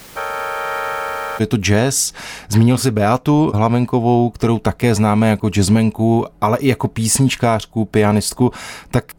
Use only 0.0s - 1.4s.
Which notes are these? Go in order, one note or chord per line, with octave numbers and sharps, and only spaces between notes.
A4 A#4 C#5 D#5 G5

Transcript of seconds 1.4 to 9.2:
je to jazz. Zmínil si Beatu Hlavenkovou, kterou také známe jako jazzmenku, ale i jako písničkářku, pianistku. Tak